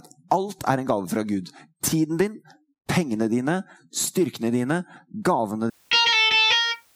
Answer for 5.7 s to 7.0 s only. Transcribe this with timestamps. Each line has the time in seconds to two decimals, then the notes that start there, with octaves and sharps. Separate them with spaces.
5.93 A#4
6.07 A#4
6.12 A4
6.31 A4
6.50 A#4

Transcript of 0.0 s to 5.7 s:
at alt er en gave fra Gud. Tiden din, pengene dine, styrkene dine, gavene